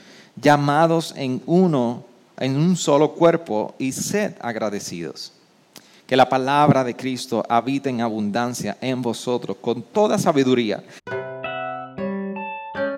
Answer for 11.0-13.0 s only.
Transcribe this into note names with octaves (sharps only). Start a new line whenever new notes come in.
C3 B4
E5 F#5
G3 C#5
A5
G#3 C#4 D5 G6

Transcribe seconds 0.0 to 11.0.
llamados en uno, en un solo cuerpo, y sed agradecidos. Que la palabra de Cristo habite en abundancia en vosotros con toda sabiduría,